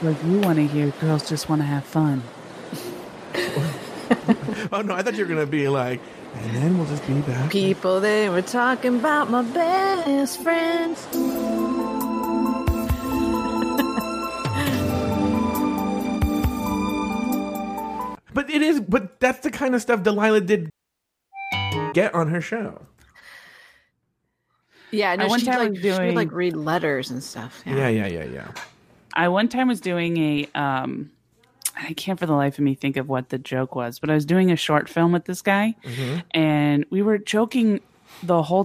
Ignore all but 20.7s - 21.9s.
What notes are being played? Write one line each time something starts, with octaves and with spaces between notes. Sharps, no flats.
G5
G2 F#5 B5
D#3 D4 G#4 A#5